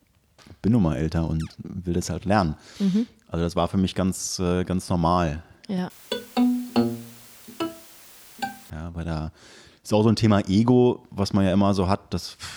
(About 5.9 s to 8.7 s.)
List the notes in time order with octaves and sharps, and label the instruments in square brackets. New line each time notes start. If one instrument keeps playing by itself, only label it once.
[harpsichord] B4
B3
A#2
E4
G5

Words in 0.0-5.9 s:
ich bin nun mal älter und will das halt lernen. Mhm. Also das war für mich ganz, äh, ganz normal. Ja.